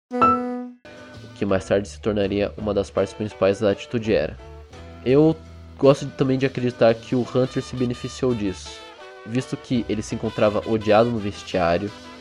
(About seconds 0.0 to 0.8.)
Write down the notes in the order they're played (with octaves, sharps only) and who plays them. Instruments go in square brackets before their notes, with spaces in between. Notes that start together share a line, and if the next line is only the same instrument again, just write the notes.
[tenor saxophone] B3
[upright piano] E6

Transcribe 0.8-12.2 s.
o que mais tarde se tornaria uma das partes principais da Atitude Era. Eu gosto também de acreditar que o Hunter se beneficiou disso, visto que ele se encontrava odiado no vestiário